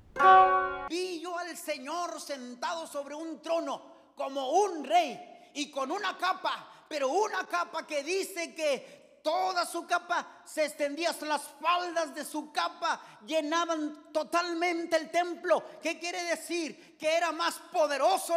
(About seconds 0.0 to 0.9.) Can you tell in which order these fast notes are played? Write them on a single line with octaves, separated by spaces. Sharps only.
C5 C#4 F#4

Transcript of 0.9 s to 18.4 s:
Vi yo al Señor sentado sobre un trono como un rey y con una capa, pero una capa que dice que toda su capa se extendía hasta las faldas de su capa, llenaban totalmente el templo. ¿Qué quiere decir? Que era más poderoso